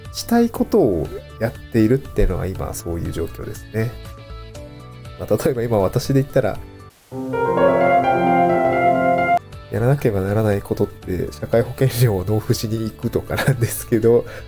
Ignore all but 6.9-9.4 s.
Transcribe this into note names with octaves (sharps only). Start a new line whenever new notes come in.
C3
A#4
F3 C4 C5
C#5
E5
C3 F5
G5
F3 C4
F5
C3 E5
E5
F5
F3 C4
F5
F5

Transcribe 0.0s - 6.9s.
したいことをやっているっていうのは今そういう状況ですね。まあ、例えば今私で言ったら、